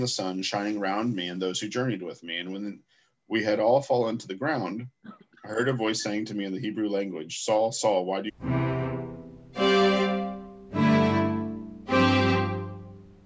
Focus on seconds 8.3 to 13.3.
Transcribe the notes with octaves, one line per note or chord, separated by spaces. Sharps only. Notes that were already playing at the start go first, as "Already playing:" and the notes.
E2 C3 E3
G3 C4 G4 D5 F5
G2 D3 A3 E4
G2 F3 C4 G4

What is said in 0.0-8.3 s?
the sun, shining round me and those who journeyed with me. And when we had all fallen to the ground, I heard a voice saying to me in the Hebrew language, Saul, Saul, why do